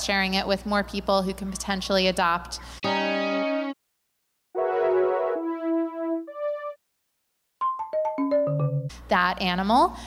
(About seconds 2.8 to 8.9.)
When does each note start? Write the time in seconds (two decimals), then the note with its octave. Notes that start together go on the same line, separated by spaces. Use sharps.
2.84 G3 C#4 D#4
4.55 F#4 G#4 A#4 B4 C#5 E5
5.35 E4
6.27 D5
7.61 C6
7.79 A5
7.93 D#5
8.05 A5
8.18 C#4
8.31 D5
8.47 D3
8.60 C#3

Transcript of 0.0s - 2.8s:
sharing it with more people who can potentially adopt